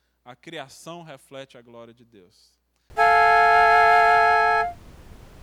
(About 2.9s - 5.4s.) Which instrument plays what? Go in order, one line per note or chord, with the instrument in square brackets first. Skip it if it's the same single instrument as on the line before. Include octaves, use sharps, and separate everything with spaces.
[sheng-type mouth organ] A4 G#5 [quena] F5